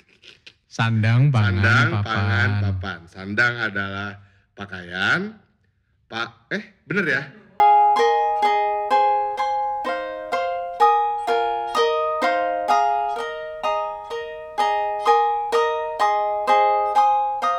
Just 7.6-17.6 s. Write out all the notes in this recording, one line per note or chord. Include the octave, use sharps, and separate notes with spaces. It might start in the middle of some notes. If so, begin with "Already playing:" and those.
Already playing: G#4 F5 G#5 D#6
A#4 D#5 G#5 C6
G#4 D#5 A#5
G#4 C5 G#5
C5 G#5 C6
D#4 C5 F5
C5 F5 C6
A#4 G#5 D#6
F4 A#4 G#5
A#4 D#5 A#5 D#6
D#4 C5 F5 C6
G#4 F5 A#5 D#6
A#4 D#5 A#5
G#4 D#5 A#5 D#6
A#4 D#5 A#5
G#4 D#5 A#5
A#4 G#5 C6 D#6
A#4 D#5 A#5 D#6
G#4 D#5 C6 D#6
G#4 C5 D#5
C5 G#5 C6 D#6
C5 F5 A#5 D#6